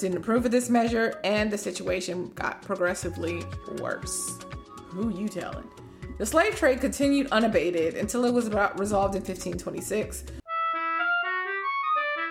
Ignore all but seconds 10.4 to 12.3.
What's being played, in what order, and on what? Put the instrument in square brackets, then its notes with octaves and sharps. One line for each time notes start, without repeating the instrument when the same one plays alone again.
[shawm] E5
E4
F5
F#4
G4
C#6
D#6
D5
E4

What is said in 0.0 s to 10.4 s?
didn't approve of this measure, and the situation got progressively worse. Who you telling? The slave trade continued unabated until it was about resolved in 1526.